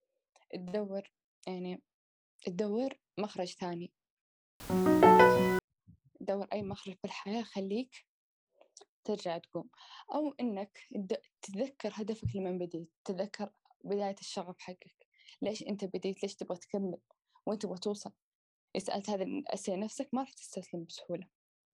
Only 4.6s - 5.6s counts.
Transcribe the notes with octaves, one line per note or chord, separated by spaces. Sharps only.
F#3
B2 D#4
F#3 A4
B2 B4
F#3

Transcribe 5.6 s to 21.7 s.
تدور أي مخرج في الحياة خليك ترجع تقوم. أو إنك تتذكر هدفك لمن بديت تتذكر بداية الشغف حقك. ليش أنت بديت؟ ليش تبغى تكمل؟ وين تبغى توصل؟ إذا سألت هذه الأسئلة نفسك ما راح تستسلم بسهولة.